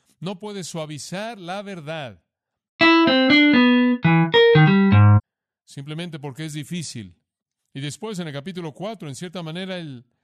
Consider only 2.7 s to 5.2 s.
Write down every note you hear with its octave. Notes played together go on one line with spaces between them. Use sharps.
E4
C4
D4
B3
E3
A#4
D#3
G3
G#2